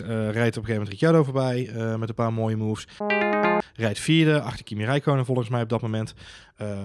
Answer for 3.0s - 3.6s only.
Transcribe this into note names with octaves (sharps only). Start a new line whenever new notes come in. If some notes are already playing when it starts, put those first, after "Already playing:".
Already playing: G#3
G4
F4
D#4
F3 F4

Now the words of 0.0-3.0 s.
eh, rijdt op een gegeven moment Ricciardo voorbij eh, met een paar mooie moves.